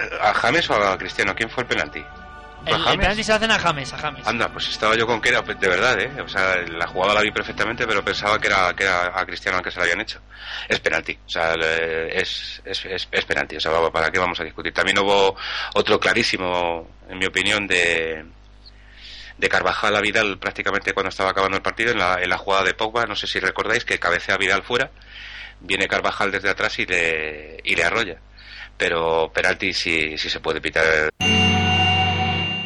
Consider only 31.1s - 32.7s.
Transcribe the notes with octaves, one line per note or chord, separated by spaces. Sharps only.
F#2 E3 G3 A3 F#5 F7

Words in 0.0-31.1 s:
¿a James o a Cristiano? ¿Quién fue el penalti? ¿Fue a El, penalti se hacen a James, a James. Anda, pues estaba yo con que era de verdad, ¿eh? O sea, la jugada la vi perfectamente, pero pensaba que era, que era a Cristiano al que se la habían hecho. Es penalti, o sea, es, es, es, es penalti, o sea, ¿para qué vamos a discutir? También hubo otro clarísimo, en mi opinión, de, de Carvajal a Vidal prácticamente cuando estaba acabando el partido, en la, en la jugada de Pogba, no sé si recordáis, que cabecea Vidal fuera, viene Carvajal desde atrás y le, y le arrolla. Pero penalti sí, sí se puede pitar